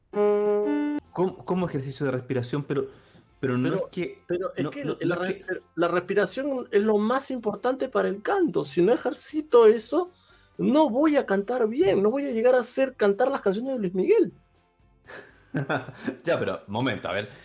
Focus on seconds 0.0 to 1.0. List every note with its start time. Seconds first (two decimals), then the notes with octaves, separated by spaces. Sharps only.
0.15 G#3
0.65 D4